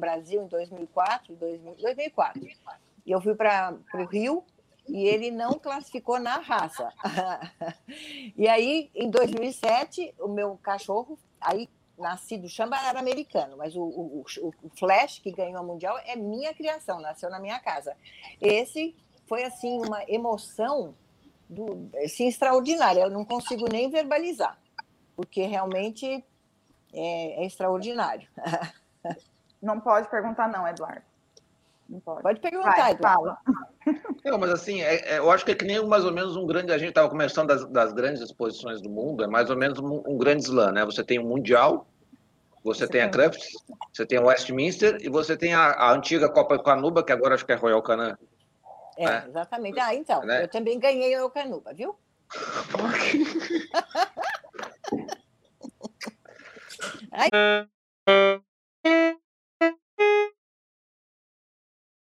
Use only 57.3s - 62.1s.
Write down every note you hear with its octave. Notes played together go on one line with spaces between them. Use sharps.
G#3
G3
E4
E4
G#4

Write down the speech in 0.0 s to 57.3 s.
Brasil, em 2004, 2004. E eu fui para o Rio e ele não classificou na raça. e aí, em 2007, o meu cachorro, aí nascido, Chamba era americano, mas o, o, o, Flash, que ganhou a Mundial, é minha criação, nasceu na minha casa. Esse foi, assim, uma emoção do, assim, extraordinária, eu não consigo nem verbalizar, porque realmente é, é extraordinário. Não pode perguntar não, Eduardo. Não pode. Pode perguntar, Vai, Eduardo. Não, mas assim, é, é, eu acho que é que nem mais ou menos um grande. A gente estava começando das, das, grandes exposições do mundo, é mais ou menos um, um grande slam, né? Você tem o Mundial, você tem a Crufts, você tem o Westminster e você tem a, a antiga Copa Canuba, que agora acho que é Royal Canan. É, né? exatamente. Ah, então, né? eu também ganhei o Canuba, viu? ai,